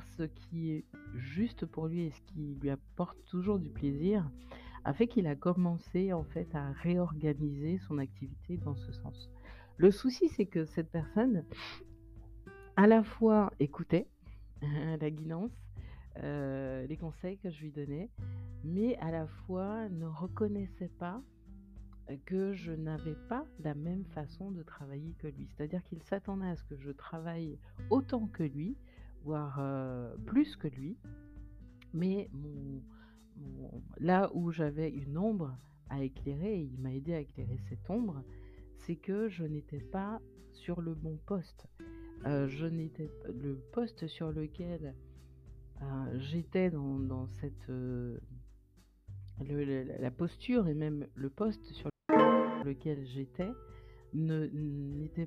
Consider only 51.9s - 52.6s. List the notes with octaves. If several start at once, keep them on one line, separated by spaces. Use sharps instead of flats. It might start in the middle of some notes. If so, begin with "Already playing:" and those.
A#3 D#4 A4 C5